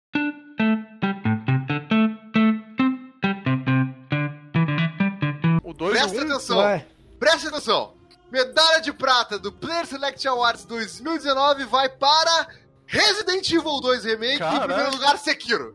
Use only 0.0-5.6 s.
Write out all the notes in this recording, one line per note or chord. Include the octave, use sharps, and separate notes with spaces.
D4
A3
G3
A2
C3
D3
A3
A3
C4
G3
C3
C3
D3
E3
D3
E3
G3
D3
E3